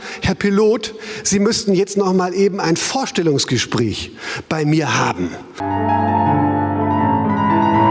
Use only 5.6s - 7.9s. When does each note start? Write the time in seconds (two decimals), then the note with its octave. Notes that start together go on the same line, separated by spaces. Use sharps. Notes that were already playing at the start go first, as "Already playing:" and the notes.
Already playing: G2 G#5
5.71 A#5
5.76 A3
5.89 G#5
5.99 F3 A#5
6.08 A5
6.19 A5
6.26 D3 G#5
6.51 G2
6.75 A3
6.81 B5
6.91 A#5
7.00 A1 A5
7.24 G#3
7.30 B5
7.37 A#5
7.49 E3 A5
7.62 A#5
7.74 A2 B5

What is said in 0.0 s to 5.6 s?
Herr Pilot, Sie müssten jetzt noch mal eben ein Vorstellungsgespräch bei mir haben.